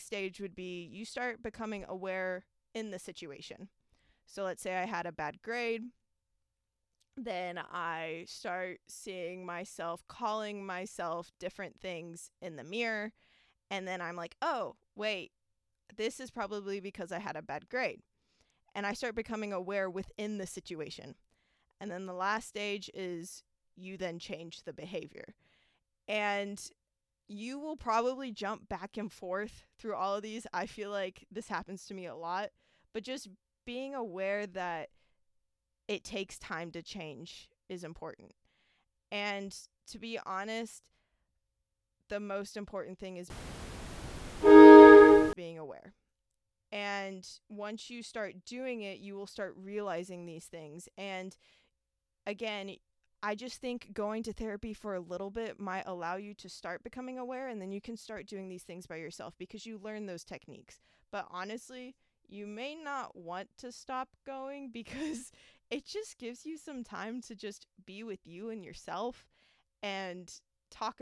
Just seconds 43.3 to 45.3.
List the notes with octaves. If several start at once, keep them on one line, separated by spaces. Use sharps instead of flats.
D#4 G#4 A#4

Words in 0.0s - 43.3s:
stage would be you start becoming aware in the situation. So let's say I had a bad grade, then I start seeing myself calling myself different things in the mirror, and then I'm like, "Oh, wait, this is probably because I had a bad grade." And I start becoming aware within the situation. And then the last stage is you then change the behavior. And you will probably jump back and forth through all of these. I feel like this happens to me a lot, but just being aware that it takes time to change is important. And to be honest, the most important thing is